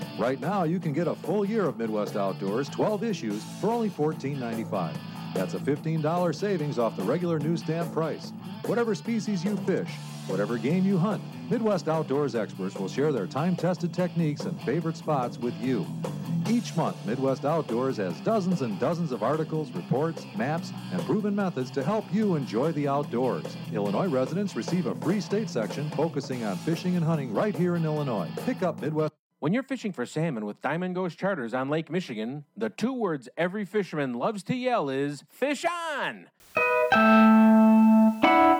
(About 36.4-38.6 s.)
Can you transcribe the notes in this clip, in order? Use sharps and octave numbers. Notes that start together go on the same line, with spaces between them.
B4 D#5
A3 E5 G5
D4 E4 F#5 B5